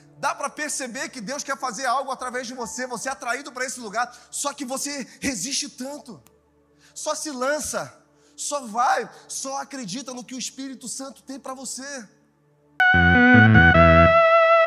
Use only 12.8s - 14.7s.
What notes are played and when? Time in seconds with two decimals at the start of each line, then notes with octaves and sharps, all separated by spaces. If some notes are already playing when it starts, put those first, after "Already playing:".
Already playing: F#5
12.94 F2
13.15 B3
13.34 A2
13.54 E2 F#5
13.74 E2 E5